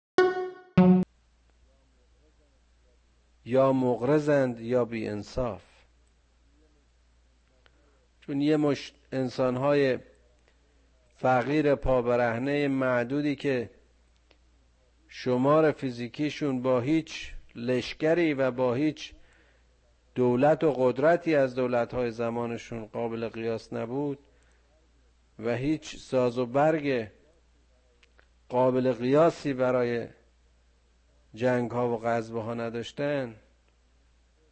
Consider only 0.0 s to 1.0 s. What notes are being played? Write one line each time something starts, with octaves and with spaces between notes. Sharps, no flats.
F#4
F#3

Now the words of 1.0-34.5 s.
یا مغرزند یا بی انصاف چون یه مش انسانهای فقیر پابرهنه معدودی که شمار فیزیکیشون با هیچ لشکری و با هیچ دولت و قدرتی از دولتهای زمانشون قابل قیاس نبود و هیچ ساز و برگ قابل قیاسی برای جنگ ها و غزبه ها نداشتن